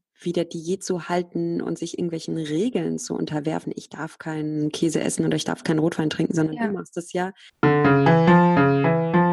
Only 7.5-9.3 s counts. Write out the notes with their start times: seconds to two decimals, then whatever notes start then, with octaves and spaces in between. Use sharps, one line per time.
7.63 D3
7.85 C#3
8.06 E3
8.27 F3
8.57 C#3
8.84 E3
9.14 F3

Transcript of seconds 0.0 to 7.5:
wieder Diät zu halten und sich irgendwelchen Regeln zu unterwerfen. Ich darf keinen Käse essen oder ich darf keinen Rotwein trinken, sondern ja. du machst das ja